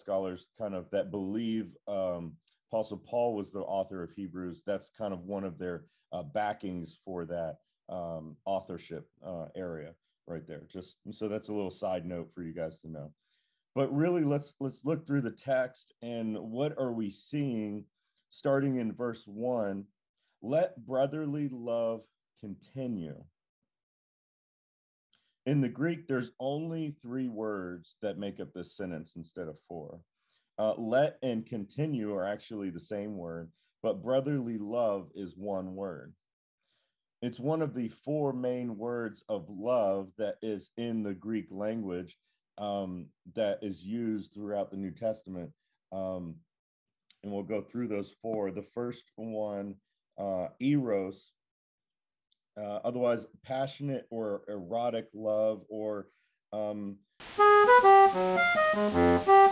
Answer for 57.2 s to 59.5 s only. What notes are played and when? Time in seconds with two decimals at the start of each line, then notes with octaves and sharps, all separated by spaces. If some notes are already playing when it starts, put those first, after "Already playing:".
57.39 G#4
57.68 B4
57.84 G4
58.14 F#3
58.36 F5
58.56 D#5
58.74 G#3
58.93 F2
59.27 G4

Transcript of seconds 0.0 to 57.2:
scholars kind of that believe um, Apostle Paul was the author of Hebrews. That's kind of one of their uh, backings for that um, authorship uh, area right there. Just so that's a little side note for you guys to know. But really, let's let's look through the text and what are we seeing, starting in verse one. Let brotherly love continue. In the Greek, there's only three words that make up this sentence instead of four. Uh, let and continue are actually the same word, but brotherly love is one word. It's one of the four main words of love that is in the Greek language um, that is used throughout the New Testament. Um, and we'll go through those four. The first one, uh, eros, uh, otherwise passionate or erotic love, or um,